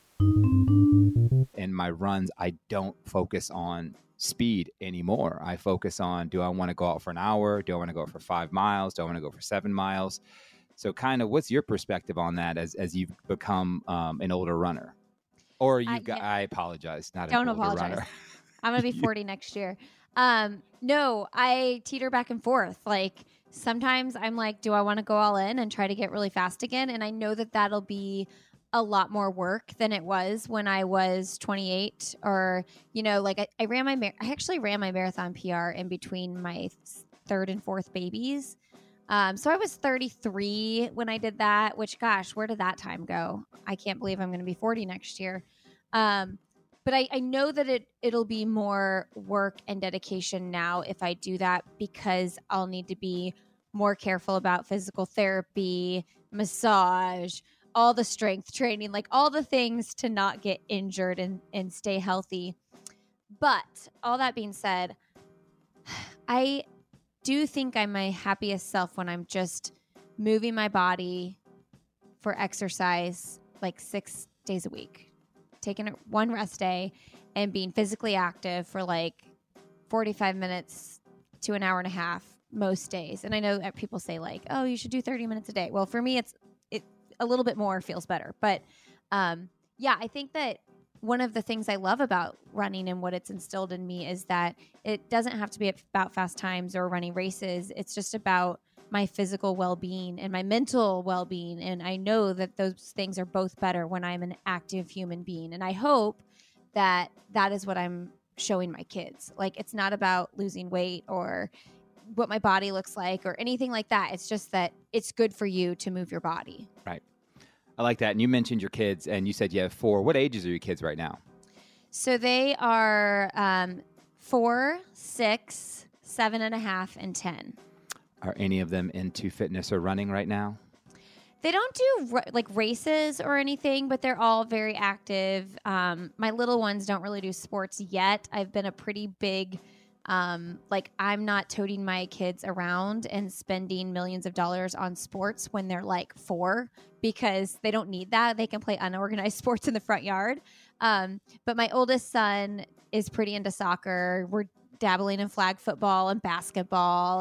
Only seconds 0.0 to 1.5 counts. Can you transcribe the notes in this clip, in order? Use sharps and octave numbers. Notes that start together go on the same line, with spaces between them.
G2 D#4
G#2
C4
G2
G#2 D4
G#2
A#2
C3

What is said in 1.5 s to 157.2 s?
And my runs, I don't focus on speed anymore. I focus on do I want to go out for an hour? Do I want to go for five miles? Do I want to go for seven miles? So, kind of, what's your perspective on that as as you've become um, an older runner, or you? got? Yeah. I apologize, not don't apologize. I'm gonna be 40 next year. Um, no, I teeter back and forth. Like sometimes I'm like, do I want to go all in and try to get really fast again? And I know that that'll be a lot more work than it was when I was 28 or, you know, like I, I ran my, mar- I actually ran my marathon PR in between my third and fourth babies. Um, so I was 33 when I did that, which, gosh, where did that time go? I can't believe I'm going to be 40 next year. Um, but I, I know that it it'll be more work and dedication now if I do that because I'll need to be more careful about physical therapy, massage, all the strength training, like all the things to not get injured and, and stay healthy. But all that being said, I do think I'm my happiest self when I'm just moving my body for exercise like six days a week, taking one rest day and being physically active for like 45 minutes to an hour and a half most days. And I know that people say like, "Oh, you should do 30 minutes a day." Well, for me it's it a little bit more feels better. But um yeah, I think that one of the things I love about running and what it's instilled in me is that it doesn't have to be about fast times or running races. It's just about my physical well being and my mental well being. And I know that those things are both better when I'm an active human being. And I hope that that is what I'm showing my kids. Like, it's not about losing weight or what my body looks like or anything like that. It's just that it's good for you to move your body. Right. I like that. And you mentioned your kids, and you said you have four. What ages are your kids right now? So they are um, four, six, seven and a half, and 10. Are any of them into fitness or running right now? They don't do like races or anything, but they're all very active. Um, my little ones don't really do sports yet. I've been a pretty big um, like I'm not toting my kids around and spending millions of dollars on sports when they're like four because they don't need that. They can play unorganized sports in the front yard. Um, but my oldest son is pretty into soccer. We're dabbling in flag football and basketball.